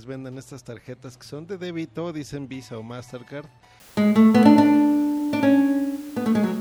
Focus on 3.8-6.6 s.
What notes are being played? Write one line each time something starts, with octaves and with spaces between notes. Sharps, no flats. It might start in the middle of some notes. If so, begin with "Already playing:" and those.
G#3
A3
B3
D4
D4
D4
C#4
B3
A3
G#3
F#3